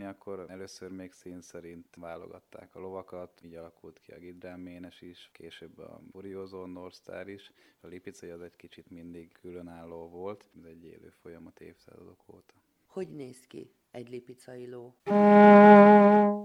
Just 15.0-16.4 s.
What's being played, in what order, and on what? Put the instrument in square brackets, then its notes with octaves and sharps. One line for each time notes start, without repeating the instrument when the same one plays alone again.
[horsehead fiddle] G#3